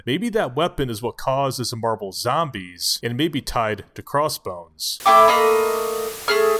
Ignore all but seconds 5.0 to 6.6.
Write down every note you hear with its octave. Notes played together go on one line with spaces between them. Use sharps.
A3 E4 G5 D6
A3 A#3 D#5 B5
A3 G#4 F6